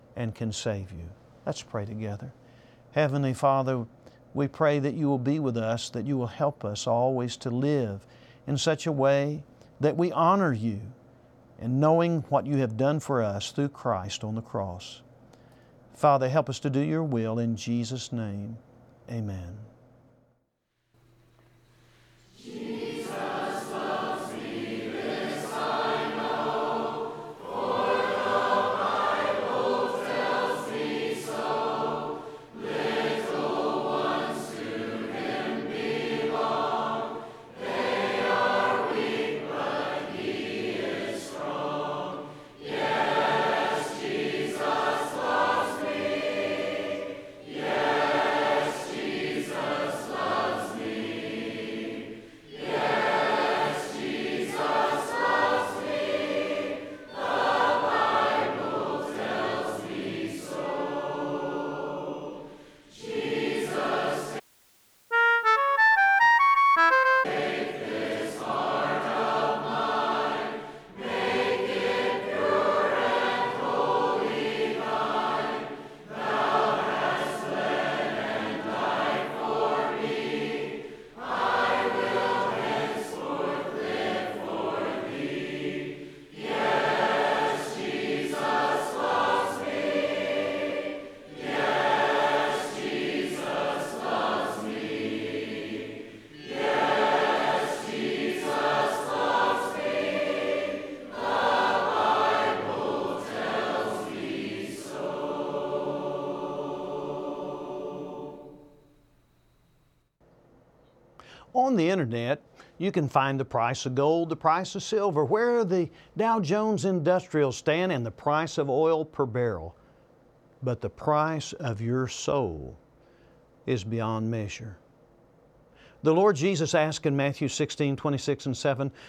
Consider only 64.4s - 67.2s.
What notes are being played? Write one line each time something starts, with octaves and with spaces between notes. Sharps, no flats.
A#4
A4
C#5
A5
G5
A#5
C#6
C#6
E4
C5
C5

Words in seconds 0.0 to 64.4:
and can save you. Let's pray together. Heavenly Father, we pray that you will be with us, that you will help us always to live in such a way that we honor you and knowing what you have done for us through Christ on the cross. Father, help us to do your will in Jesus' name. Amen.